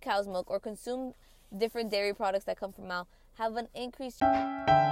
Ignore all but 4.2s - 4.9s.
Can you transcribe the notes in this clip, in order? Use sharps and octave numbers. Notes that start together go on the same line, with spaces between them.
C#4 E5 G5
D3 E5 G5